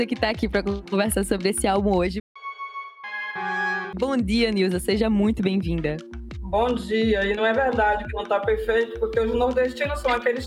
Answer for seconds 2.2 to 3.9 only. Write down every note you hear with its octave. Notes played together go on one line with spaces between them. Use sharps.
C#6
G#5 C6
F#3 G4 G#5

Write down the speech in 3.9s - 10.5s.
Bom dia, Nilza, seja muito bem-vinda. Bom dia, e não é verdade que não está perfeito, porque os nordestinos são aqueles